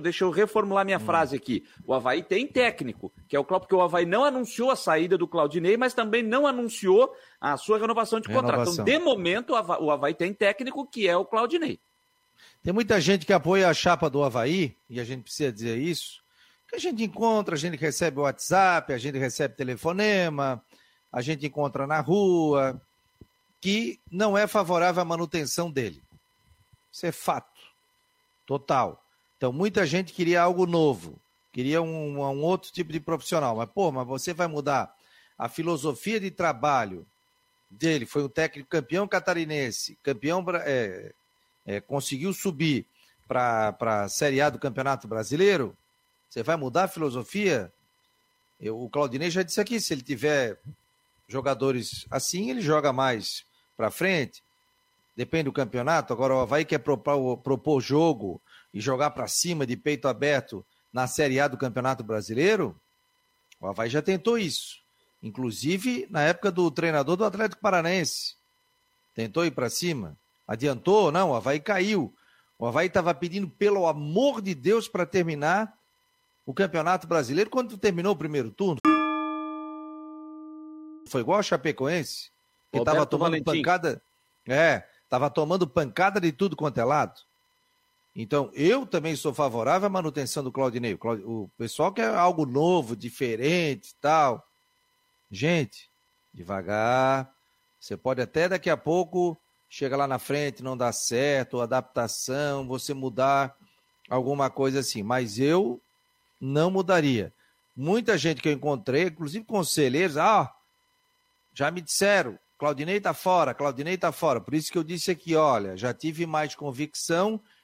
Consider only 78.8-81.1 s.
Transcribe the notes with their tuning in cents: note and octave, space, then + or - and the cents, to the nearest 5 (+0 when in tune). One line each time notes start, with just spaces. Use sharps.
D#4 +5 D6 +25